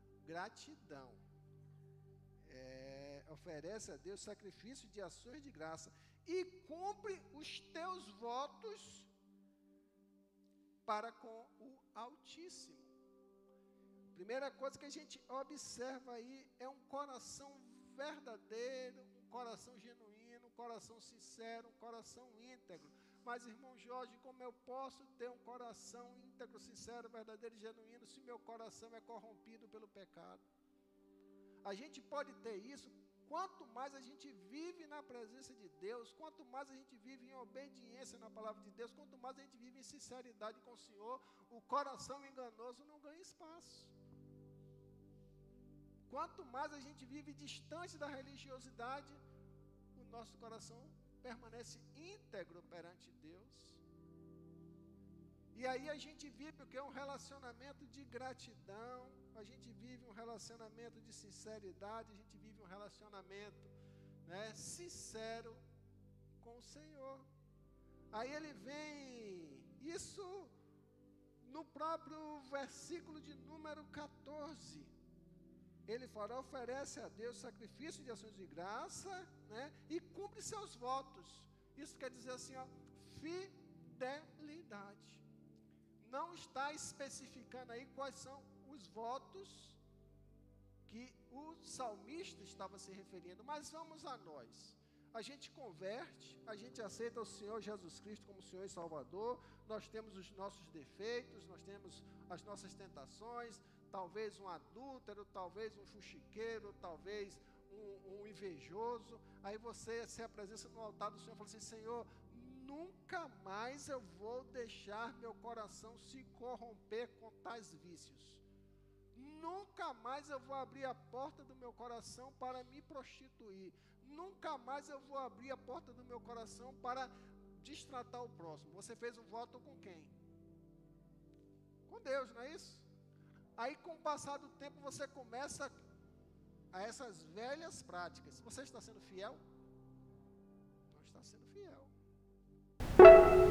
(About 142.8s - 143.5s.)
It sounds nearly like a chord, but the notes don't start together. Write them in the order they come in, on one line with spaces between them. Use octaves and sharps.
F#4 G#4 E5